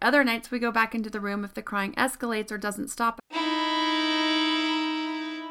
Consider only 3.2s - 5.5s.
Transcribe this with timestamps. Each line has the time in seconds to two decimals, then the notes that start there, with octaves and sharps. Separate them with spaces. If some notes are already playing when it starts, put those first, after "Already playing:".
3.33 D#4 E4